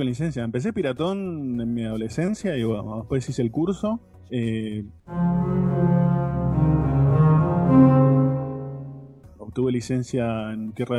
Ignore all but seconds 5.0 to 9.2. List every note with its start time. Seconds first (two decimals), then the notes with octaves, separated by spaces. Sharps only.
5.08 C#2 C#3 F3
5.38 F#3
5.67 F3
6.24 C#2 C3
6.53 D#3
6.82 C#3
7.11 D#3
7.40 D#2 C#3 F3
7.69 C4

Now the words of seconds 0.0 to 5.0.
con licencia. Empecé piratón en mi adolescencia y bueno, después hice el curso. Eh,